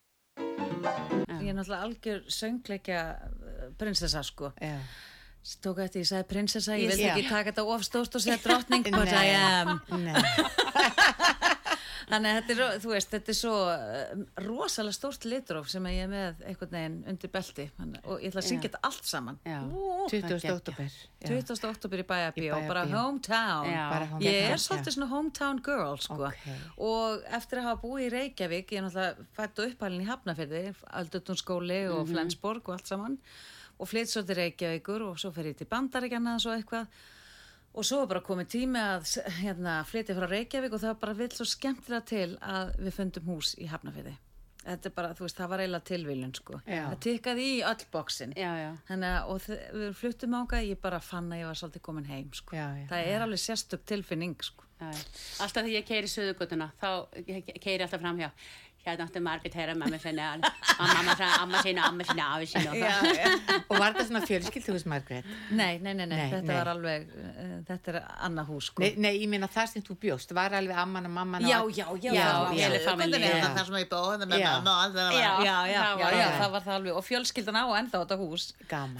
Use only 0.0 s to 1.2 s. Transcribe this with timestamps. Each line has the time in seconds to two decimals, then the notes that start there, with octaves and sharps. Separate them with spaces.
0.37 C#4 E4 A#4
0.58 G2 C#4 A#4 A5
0.71 F3
0.83 C5 D5 D#5 F#5 G5 C6
0.97 D#2
1.10 D#3 F#3 G3 B3 C4 E4